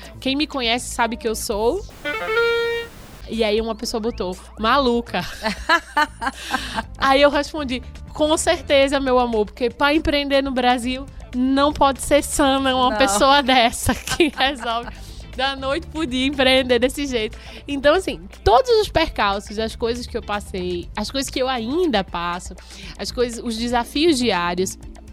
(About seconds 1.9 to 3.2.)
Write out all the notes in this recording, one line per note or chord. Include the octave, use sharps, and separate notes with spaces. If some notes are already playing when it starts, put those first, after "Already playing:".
D4
A4
F3
A4
A#4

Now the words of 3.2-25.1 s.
E aí uma pessoa botou, maluca. aí eu respondi, com certeza, meu amor, porque para empreender no Brasil não pode ser sana uma não. pessoa dessa que resolve da noite pro dia empreender desse jeito. Então, assim, todos os percalços, as coisas que eu passei, as coisas que eu ainda passo, as coisas, os desafios diários,